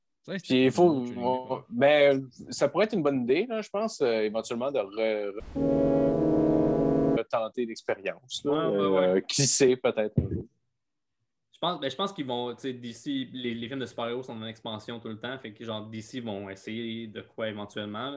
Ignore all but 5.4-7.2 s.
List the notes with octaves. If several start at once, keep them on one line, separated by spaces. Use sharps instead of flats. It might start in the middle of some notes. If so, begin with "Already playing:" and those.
D#2 C#3 E3 C#4
D#4
C#4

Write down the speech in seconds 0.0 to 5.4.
Puis il faut. on- ben, ça pourrait être une bonne idée, là, je pense, euh, éventuellement, de re-